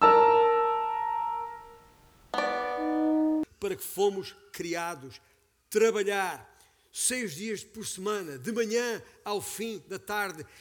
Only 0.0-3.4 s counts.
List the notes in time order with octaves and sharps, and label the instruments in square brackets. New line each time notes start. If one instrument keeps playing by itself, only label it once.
[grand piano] A#4 A5 E6
[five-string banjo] B3 D5
[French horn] D#4